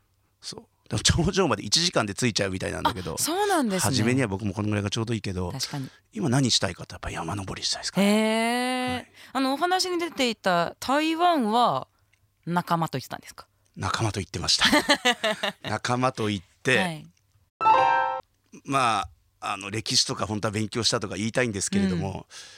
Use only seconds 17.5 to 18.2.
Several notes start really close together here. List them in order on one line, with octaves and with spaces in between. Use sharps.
E6 A5 A#5 C5 G5